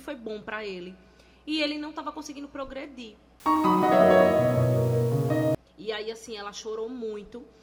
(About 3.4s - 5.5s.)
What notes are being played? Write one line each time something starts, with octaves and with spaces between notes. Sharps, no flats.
D#4 A#5 C#6
F#3 B5 D#6
F#3 D#5 F#5
C#5 E5
A#3 D#5
C#5
E4 D#5
B2
B2
A#3
A#3
C#3
D#4 D#5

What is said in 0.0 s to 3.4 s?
foi bom para ele. E ele não estava conseguindo progredir.